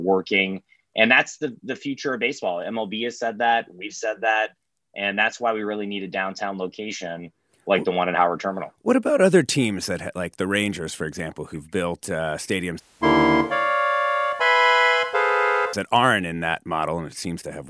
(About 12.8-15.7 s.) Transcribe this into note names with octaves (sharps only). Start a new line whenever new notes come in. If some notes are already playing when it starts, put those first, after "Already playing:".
D#2 D3 A#3 E4 C6
C#5 D5 F5
B4 E5 G#5 B5 C6
G#4 A4 B4 C5 F5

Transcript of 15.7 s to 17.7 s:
that aren't in that model and it seems to have